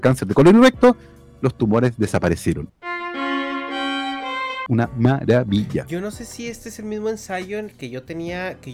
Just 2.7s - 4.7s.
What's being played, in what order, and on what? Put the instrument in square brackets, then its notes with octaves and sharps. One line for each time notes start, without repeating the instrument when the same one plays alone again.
[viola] F4
C#4 F4
C#4 G5
C5